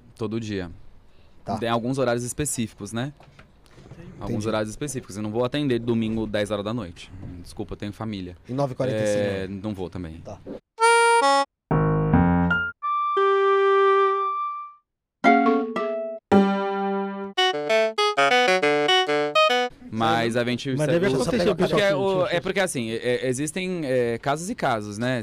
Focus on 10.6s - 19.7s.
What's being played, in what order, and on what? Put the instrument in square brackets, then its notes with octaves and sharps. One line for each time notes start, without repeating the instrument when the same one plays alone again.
[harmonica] A#4
C#4
[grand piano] G#1
F2
F6
[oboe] D6
[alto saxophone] G4
[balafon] A#3 G#4 [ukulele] C#4 F5 F#5
[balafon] B3 A4 C#6
[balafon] G#4 D6 [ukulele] E5
[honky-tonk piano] G3
[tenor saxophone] F#4
D3
A3
G#4
C#3
B3
F#3
D3
F#4
D3
D#5
B3